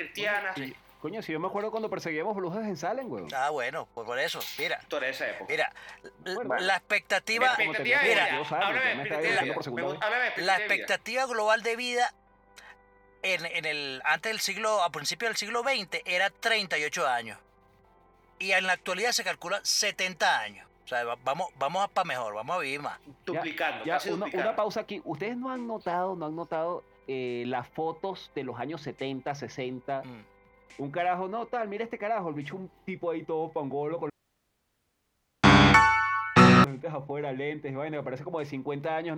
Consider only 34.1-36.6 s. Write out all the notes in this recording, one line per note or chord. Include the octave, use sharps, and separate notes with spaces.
C#2 G2
A5 C#6 E6 F#6 A6 C#7
G1 B2 F#3 D#6 E6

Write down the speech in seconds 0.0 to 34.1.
cristiana. Y- Coño, si yo me acuerdo cuando perseguíamos brujas en Salem, weón. Ah, bueno, pues por eso, mira. Toda esa época. Mira, Bueno. la expectativa, La expectativa de tenía vida. 42 años, Háblame ya de me estaba expectativa de diciendo por vida. segunda Me- vez. háblame de la expectativa global de vida en, en el antes del siglo, a principios del siglo XX era 38 años. Y en la actualidad se calcula 70 años. O sea, va- vamos, vamos a para mejor, vamos a vivir más. Duplicando, Ya, casi una, duplicando. una pausa aquí. Ustedes no han notado, no han notado eh, las fotos de los años 70, 60. Mm. Un carajo, no, tal, mira este carajo, el bicho un tipo ahí todo pangolo con